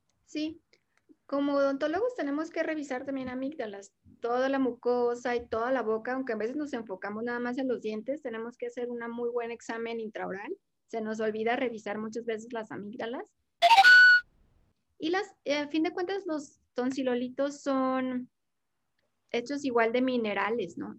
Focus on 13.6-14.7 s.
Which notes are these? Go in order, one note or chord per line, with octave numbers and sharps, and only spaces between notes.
F5
A#5
G5
F#6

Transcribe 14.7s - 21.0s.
Y las, eh, a fin de cuentas, los tonsilolitos son hechos igual de minerales, ¿no?